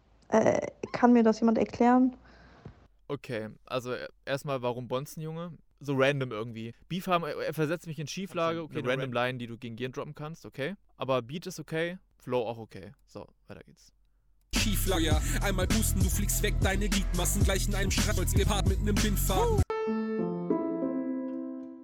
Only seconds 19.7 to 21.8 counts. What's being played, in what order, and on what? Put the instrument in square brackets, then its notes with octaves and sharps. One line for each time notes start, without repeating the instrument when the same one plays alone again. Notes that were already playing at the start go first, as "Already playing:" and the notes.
Already playing: [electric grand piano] A4
[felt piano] A3
F3
E4
C4